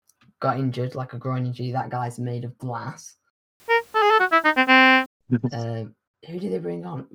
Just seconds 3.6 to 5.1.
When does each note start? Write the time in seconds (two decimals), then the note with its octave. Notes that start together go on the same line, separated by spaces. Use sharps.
3.70 A#4
3.95 A4
4.02 G#4
4.11 A4
4.20 F#4
4.32 E4
4.45 D#4
4.57 C4
4.68 C4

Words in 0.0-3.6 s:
got injured like a groin injury. That guy's made of glass.